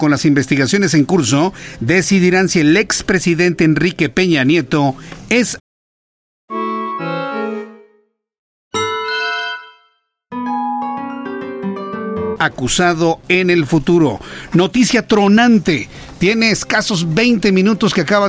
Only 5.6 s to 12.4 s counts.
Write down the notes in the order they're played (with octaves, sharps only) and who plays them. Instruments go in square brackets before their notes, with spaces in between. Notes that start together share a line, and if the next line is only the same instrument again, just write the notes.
[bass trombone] A3 [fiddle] E4 [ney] F#4 [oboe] C#6
[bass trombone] E3 [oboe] C#4 [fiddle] C5 E6
[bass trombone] A3 [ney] G#4 [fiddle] A#4
[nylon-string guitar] A4 [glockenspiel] B5 E6 C7 [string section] F#6
[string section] F5 E6 G6 [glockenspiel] F#6
[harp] B3
G#5
C#5
C#4
F6
G4
C4
G3
D5
A3
F2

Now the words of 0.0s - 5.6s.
con las investigaciones en curso decidirán si el expresidente Enrique Peña Nieto es